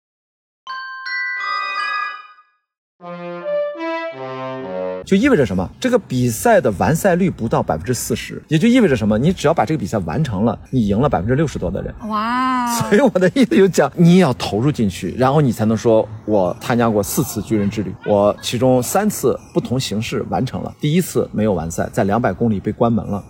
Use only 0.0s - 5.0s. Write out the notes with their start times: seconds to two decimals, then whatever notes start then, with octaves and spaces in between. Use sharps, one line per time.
0.67 C6 G6
1.06 F#6 G6 B6
1.40 D6 D#6
1.78 G#6 F#7
3.01 F3
3.41 D5
3.75 E4
4.12 C3
4.59 F#2